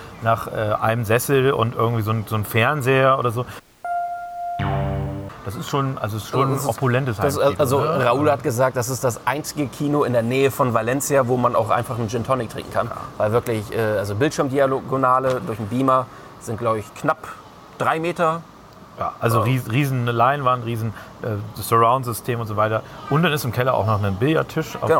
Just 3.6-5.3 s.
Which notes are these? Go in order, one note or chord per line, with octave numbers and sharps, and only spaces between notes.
F5
C#2 G2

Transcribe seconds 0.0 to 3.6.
nach äh, einem Sessel und irgendwie so ein, so ein Fernseher oder so.